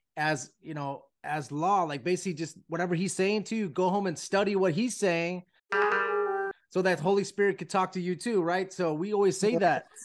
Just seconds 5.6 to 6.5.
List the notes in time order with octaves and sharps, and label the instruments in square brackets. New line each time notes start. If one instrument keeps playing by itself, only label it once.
[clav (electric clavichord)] G3 [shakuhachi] G#4
[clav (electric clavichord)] G#3
[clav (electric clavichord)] G3 [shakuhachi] A#4
[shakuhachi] G#4
G4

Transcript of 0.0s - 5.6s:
as you know as law. Like basically just whatever he's saying to you go home and study what he's saying